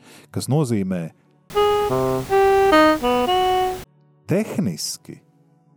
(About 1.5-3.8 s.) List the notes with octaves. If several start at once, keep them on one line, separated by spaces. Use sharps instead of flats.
G#4
C3
G4
D#4
B3
F#4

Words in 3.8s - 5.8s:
tehniski